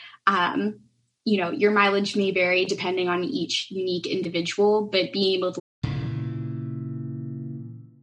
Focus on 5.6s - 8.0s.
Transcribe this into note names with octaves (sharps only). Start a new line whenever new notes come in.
A#2 C#3 E3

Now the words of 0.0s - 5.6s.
Um, you know, your mileage may vary depending on each unique individual, but being able to